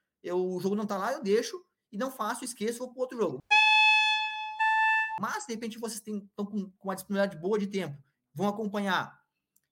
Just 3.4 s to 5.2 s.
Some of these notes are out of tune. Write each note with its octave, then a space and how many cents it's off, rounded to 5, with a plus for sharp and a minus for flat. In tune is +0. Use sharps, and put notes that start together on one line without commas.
A5 -40
A5 +0